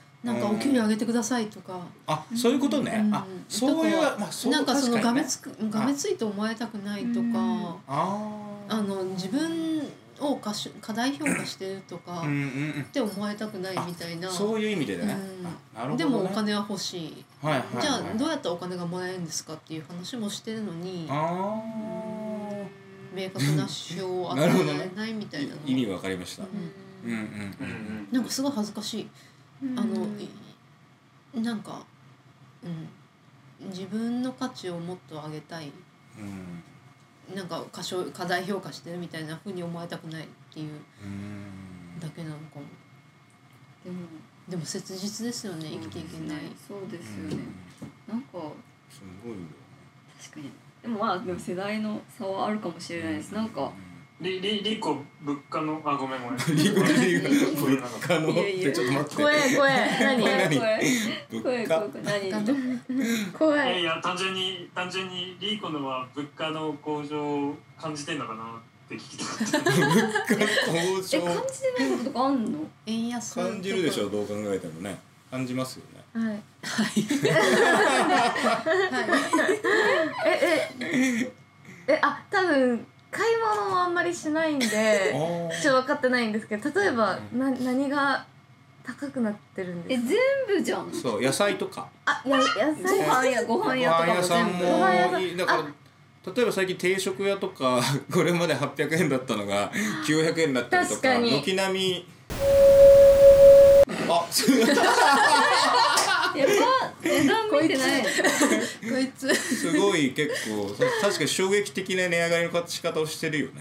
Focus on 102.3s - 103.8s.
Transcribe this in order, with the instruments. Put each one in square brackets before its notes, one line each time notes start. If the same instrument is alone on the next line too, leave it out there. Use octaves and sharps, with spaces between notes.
[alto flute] C#5